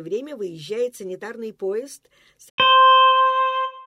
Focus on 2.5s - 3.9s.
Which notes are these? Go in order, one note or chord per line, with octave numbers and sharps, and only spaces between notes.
C5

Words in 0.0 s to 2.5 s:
время выезжает санитарный поезд с